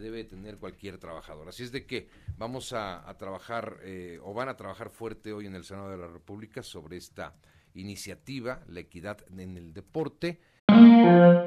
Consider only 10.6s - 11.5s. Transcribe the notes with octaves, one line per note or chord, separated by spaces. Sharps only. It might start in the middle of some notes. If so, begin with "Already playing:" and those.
G#3
A#3
F3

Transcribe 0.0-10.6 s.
debe tener cualquier trabajador. Así es de que vamos a, trabajar eh, o van a trabajar fuerte hoy en el Senado de la República sobre esta iniciativa, la equidad en el deporte